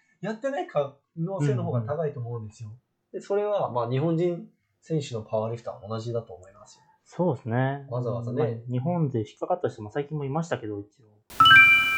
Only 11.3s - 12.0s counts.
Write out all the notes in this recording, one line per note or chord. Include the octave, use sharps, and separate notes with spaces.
E6
F#7
G6
D7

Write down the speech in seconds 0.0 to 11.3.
やってない可能性の方が高いと思うんですよ。で、それは、まあ、日本人選手のパワーリフターは同じだと思いますよ。そうですね。わざわざねまあ日本で引っかかった人も最近もいましたけど、一応。